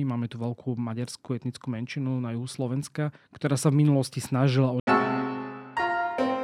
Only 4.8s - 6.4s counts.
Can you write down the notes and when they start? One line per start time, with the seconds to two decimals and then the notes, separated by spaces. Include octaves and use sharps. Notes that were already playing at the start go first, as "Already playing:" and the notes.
4.87 C3 G#3 F#4 A5 E6
5.77 F4 A#5
6.18 C4